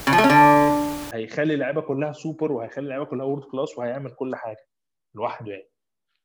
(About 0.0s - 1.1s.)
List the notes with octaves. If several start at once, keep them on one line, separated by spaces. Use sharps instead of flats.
C#3
F3
A3
C#4
D3